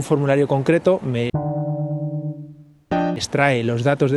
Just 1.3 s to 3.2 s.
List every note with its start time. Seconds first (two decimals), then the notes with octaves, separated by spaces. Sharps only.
1.34 D3 D#3
2.91 F3 D4 D#5 G5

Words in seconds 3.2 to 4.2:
extrae los datos de